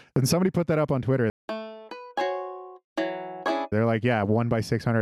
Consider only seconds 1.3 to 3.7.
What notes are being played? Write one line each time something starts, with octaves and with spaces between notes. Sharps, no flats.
A3
B4
F#4 C5 C#5 G#5
E3 F#3
C#4 D4 E4 G#4 C#5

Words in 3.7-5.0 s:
They're like, "Yeah, one by six hundred.